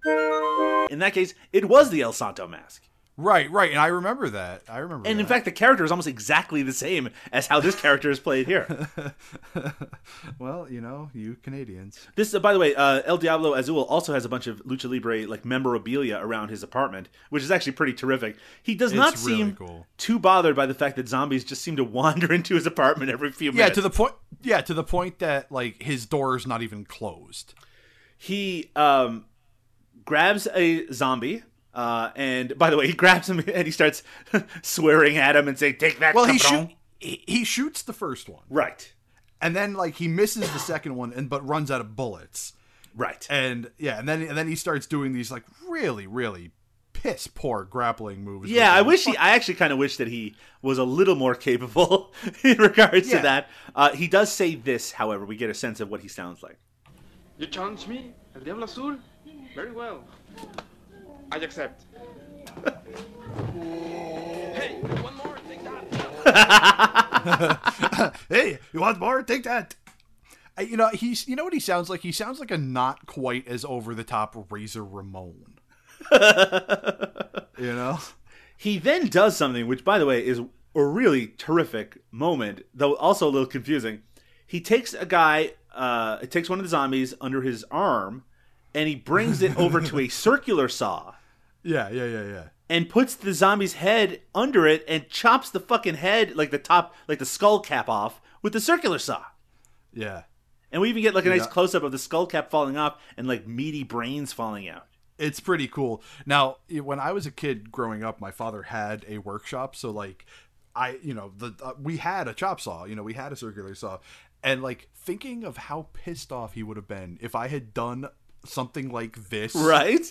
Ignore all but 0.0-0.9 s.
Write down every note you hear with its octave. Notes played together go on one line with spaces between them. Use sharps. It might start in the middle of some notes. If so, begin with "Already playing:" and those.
D#4 A#4 G6
F6
D#6
C6
D#4 G4 C5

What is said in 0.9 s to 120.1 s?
In that case, it was the El Santo mask. Right, right, and I remember that. I remember. And in fact, the character is almost exactly the same as how this character is played here. well, you know, you Canadians. This, uh, by the way, uh, El Diablo Azul also has a bunch of lucha libre like memorabilia around his apartment, which is actually pretty terrific. He does not It's really seem cool. too bothered by the fact that zombies just seem to wander into his apartment every few minutes. Yeah, to the point. Yeah, to the point that like his door is not even closed. he um, grabs a zombie. Uh, and by the way, he grabs him and he starts swearing at him and saying, "Take that!" Well, he shoot, he, he shoots the first one, right, and then like he misses the second one, and but runs out of bullets, right, and yeah, and then and then he starts doing these like really really piss poor grappling moves. Yeah, I him. wish he. I actually kind of wish that he was a little more capable in regards Yeah. to that. Uh, he does say this, however, we get a sense of what he sounds like. You challenge me, El Diablo Azul? Very well. I accept. hey, one more, take that. hey, you want more? Take that. You know he's. You know what he sounds like? He sounds like a not quite as over the top Razor Ramon. you know. He then does something, which, by the way, is a really terrific moment, though also a little confusing. He takes a guy, uh, it takes one of the zombies under his arm, and he brings it over to a circular saw Yeah, yeah, yeah, yeah. and puts the zombie's head under it and chops the fucking head, like the top, like the skull cap off with the circular saw. Yeah. And we even get like a nice Yeah. close up of the skull cap falling off and like meaty brains falling out. It's pretty cool. Now, when I was a kid growing up, my father had a workshop, so like I, you know, the uh, we had a chop saw, you know, we had a circular saw, and like thinking of how pissed off he would have been if I had done something like this Right?